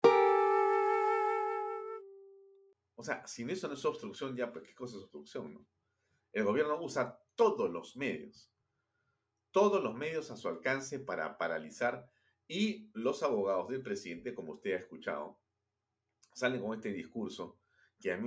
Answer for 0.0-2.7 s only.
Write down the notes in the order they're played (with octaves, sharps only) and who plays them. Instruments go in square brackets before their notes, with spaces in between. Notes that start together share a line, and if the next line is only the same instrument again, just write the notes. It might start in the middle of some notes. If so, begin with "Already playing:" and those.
[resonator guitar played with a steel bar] G4 [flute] A4 [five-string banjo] A#4 [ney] G#5